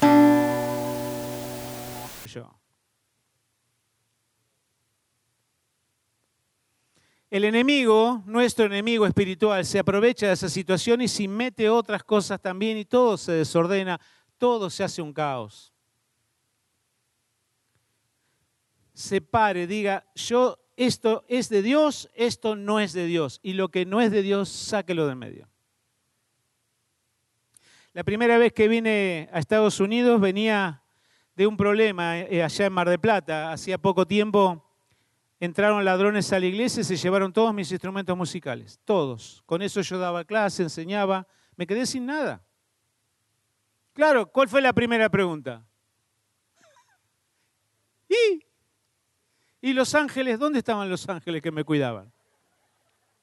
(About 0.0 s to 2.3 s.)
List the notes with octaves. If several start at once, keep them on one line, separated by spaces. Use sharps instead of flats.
B2 D4